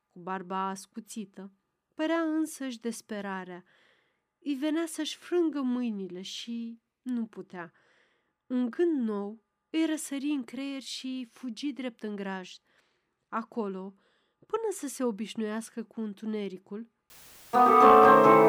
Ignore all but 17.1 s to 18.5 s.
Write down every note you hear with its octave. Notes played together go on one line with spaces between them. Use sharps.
A#3 B3
G4 A4
A3 C4 C#4 A4
D#3 C4
D#3 E3 A4 B4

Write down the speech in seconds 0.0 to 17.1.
cu barba ascuțită, părea însăși desperarea. Îi venea să-și frângă mâinile și nu putea. Un gând nou îi răsări în creier și fugi drept în graj. Acolo, până să se obișnuiască cu întunericul,